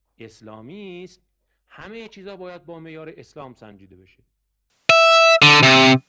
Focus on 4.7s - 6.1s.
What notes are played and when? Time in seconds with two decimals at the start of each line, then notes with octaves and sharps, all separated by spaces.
4.90 E5
5.42 D3
5.63 C3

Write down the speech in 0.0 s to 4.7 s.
اسلامی است. همه چیزا باید با معیار اسلام سنجیده بشه.